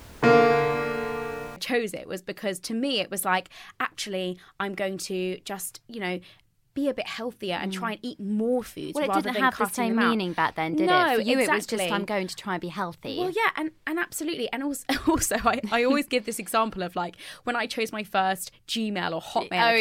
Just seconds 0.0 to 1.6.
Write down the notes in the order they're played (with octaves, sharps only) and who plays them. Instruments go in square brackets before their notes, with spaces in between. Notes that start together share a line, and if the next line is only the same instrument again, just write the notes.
[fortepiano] D3 A#3